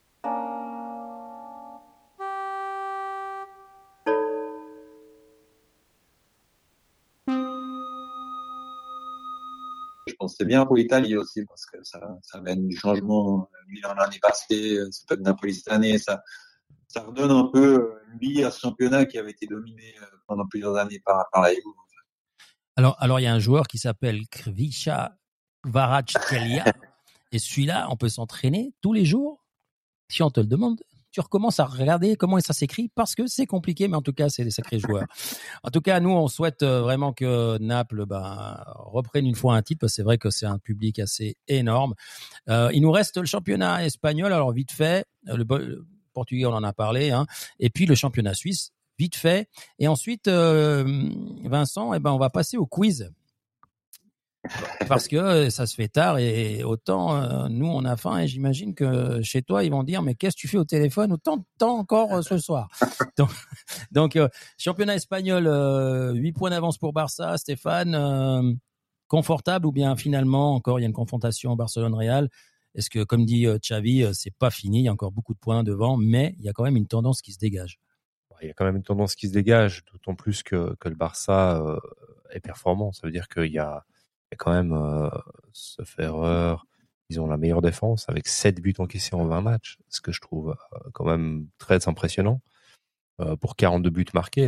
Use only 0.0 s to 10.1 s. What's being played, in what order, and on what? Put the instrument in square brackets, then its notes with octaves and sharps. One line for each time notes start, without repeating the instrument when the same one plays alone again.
[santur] A#3 C#4 D4
[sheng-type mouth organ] G4
[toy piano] D#4 A4 C#5 D5 B5
[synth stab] C4 [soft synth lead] D#6